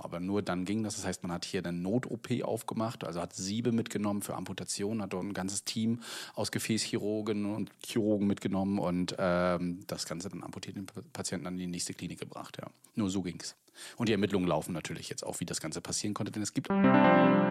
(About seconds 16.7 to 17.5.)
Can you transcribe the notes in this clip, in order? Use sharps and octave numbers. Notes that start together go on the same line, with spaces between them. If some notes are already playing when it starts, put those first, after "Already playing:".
Already playing: G3
C3 C4
D4
F3 C4
G3